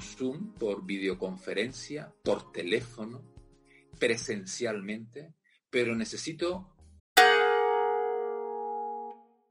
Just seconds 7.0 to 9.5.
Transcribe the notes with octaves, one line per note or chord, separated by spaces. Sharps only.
A#3 G#4 F#5 G6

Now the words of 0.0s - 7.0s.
Zoom, por videoconferencia, por teléfono, presencialmente, pero necesito